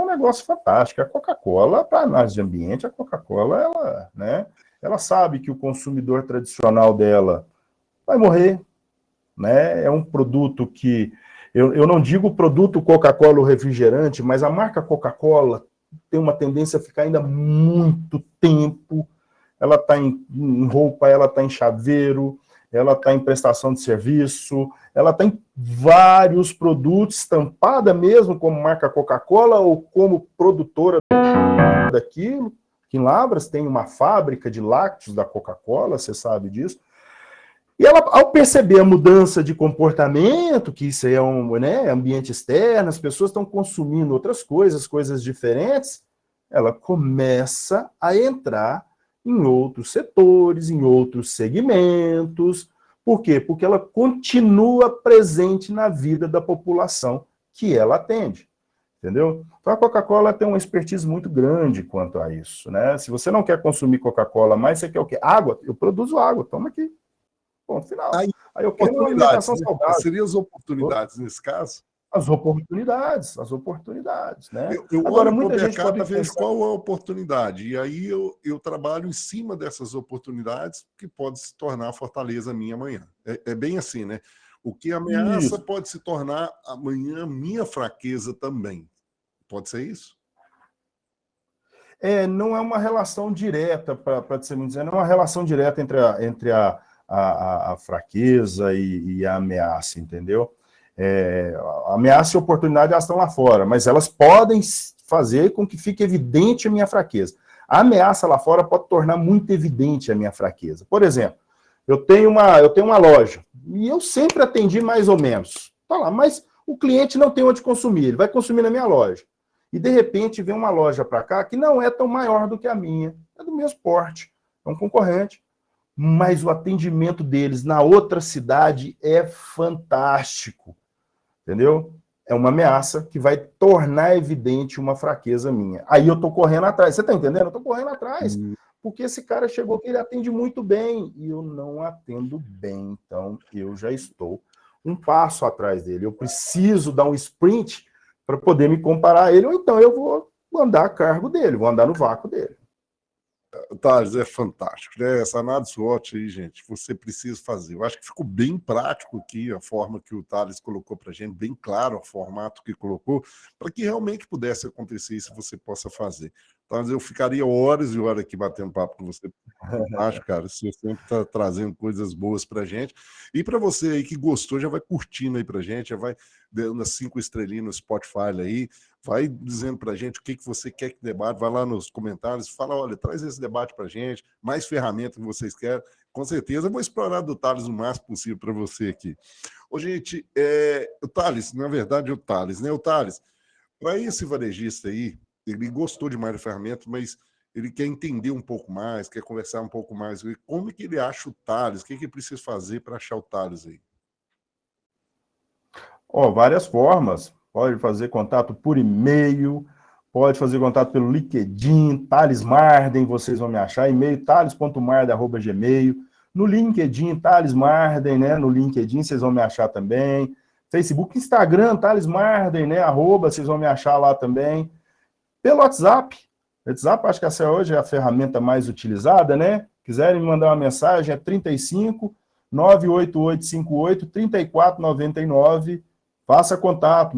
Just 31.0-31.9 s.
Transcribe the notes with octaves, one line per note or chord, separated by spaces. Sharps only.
B3
F#2
G#1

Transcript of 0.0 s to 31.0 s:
é um negócio fantástico. A Coca-Cola, para análise de ambiente, a Coca-Cola, ela, né, ela sabe que o consumidor tradicional dela vai morrer. Né? É um produto que. Eu, eu não digo produto Coca-Cola refrigerante, mas a marca Coca-Cola tem uma tendência a ficar ainda muito tempo. Ela está em, em roupa, ela está em chaveiro, ela está em prestação de serviço, ela tem vários produtos, estampada mesmo como marca Coca-Cola ou como produtora